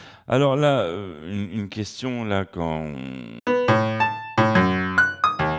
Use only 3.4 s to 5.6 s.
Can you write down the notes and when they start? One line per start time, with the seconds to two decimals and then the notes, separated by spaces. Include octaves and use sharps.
3.47 B3
3.68 A2
4.00 A5
4.38 A2
4.55 F#2
4.98 F#6
5.24 D#6
5.39 D#2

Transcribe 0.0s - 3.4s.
Alors là, euh, une, une question là quand,